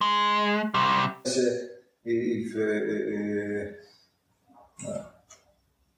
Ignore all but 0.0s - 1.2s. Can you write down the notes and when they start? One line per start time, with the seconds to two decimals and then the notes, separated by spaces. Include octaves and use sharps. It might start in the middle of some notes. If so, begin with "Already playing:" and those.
0.01 G#3
0.74 C3 G3